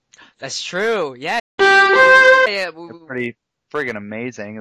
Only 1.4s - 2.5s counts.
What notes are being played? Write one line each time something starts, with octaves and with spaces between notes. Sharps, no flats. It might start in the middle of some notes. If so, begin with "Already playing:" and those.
G4
C5